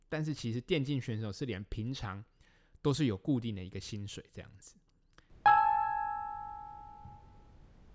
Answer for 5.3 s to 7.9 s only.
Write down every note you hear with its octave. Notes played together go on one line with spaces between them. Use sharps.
G#5 A5 E6